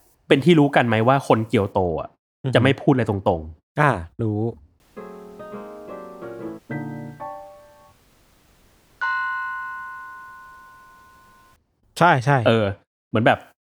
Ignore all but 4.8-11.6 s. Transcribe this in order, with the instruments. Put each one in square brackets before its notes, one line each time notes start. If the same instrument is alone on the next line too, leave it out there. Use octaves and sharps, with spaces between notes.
[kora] F#3 A3 C4 G#4
D#4
G#3 A#3 C4
F#3 C4 D4 G4
A#2 C#4 A#4 F#5
A2 E3 A3
[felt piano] A#2 D3 D#4 G6 B6
D5 G5 A5 C#6
[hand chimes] A#5 C6 F#6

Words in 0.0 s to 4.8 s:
เป็นที่รู้กันไหมว่าคนเกียวโตอะอือฮึจะไม่พูดอะไรตรงอ่า รู้